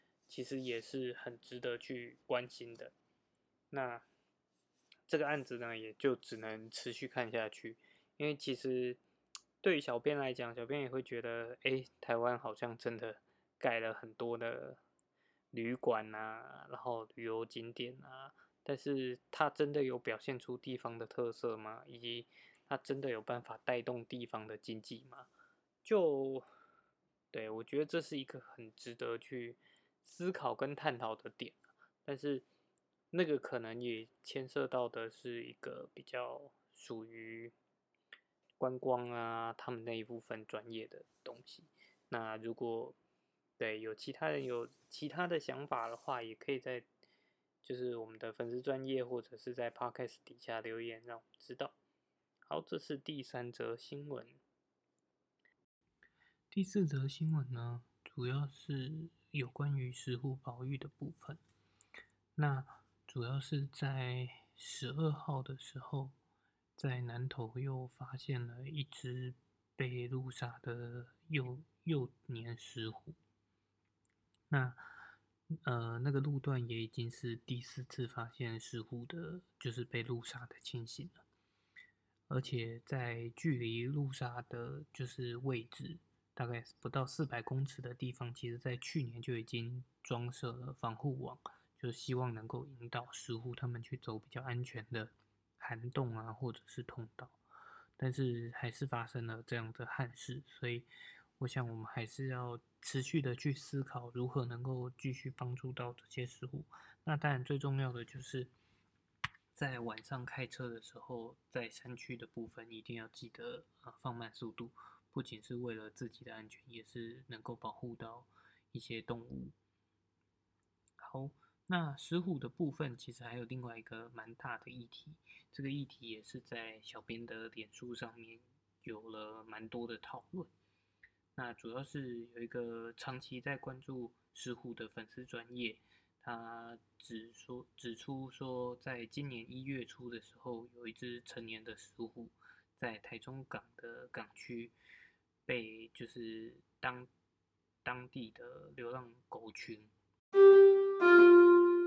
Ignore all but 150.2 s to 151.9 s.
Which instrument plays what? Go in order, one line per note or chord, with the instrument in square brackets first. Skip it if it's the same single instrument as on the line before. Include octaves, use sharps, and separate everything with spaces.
[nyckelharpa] G4
F4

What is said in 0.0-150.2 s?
其实也是很值得去关心的。那。这个案子呢，也就只能持续看下去，因为其实对于小编来讲，小编也会觉得，哎，台湾好像真的盖了很多的旅馆啊，然后旅游景点啊，但是它真的有表现出地方的特色吗？以及它真的有办法带动地方的经济吗？就对我觉得这是一个很值得去思考跟探讨的点，但是。那个可能也牵涉到的是一个比较属于观光啊，他们那一部分专业的东西。那如果对有其他人有其他的想法的话，也可以在 就是我们的粉丝专业或者是在 podcast 底下留言，让我们知道。好，这是第三则新闻。第四则新闻呢，主要是有关于石斛保育的部分。那主要是在十二号的时候，在南头又发现了一只被路杀的幼幼年石虎。那呃，那个路段也已经是第四次发现石虎的，就是被路杀的情形了。而且在距离路杀的，就是位置大概不到四百公尺的地方，其实在去年就已经装设了防护网。就希望能够引导石斛他们去走比较安全的涵洞啊，或者是通道，但是还是发生了这样的憾事，所以我想我们还是要持续的去思考如何能够继续帮助到这些石斛。那当然最重要的就是在晚上开车的时候，在山区的部分一定要记得啊放慢速度，不仅是为了自己的安全，也是能够保护到一些动物。好。那石虎的部分，其实还有另外一个蛮大的议题，这个议题也是在小编的脸书上面有了蛮多的讨论。那主要是有一个长期在关注石虎的粉丝专业，他指说指出说，在今年一月初的时候，有一只成年的石虎在台中港的港区被就是当当地的流浪狗群。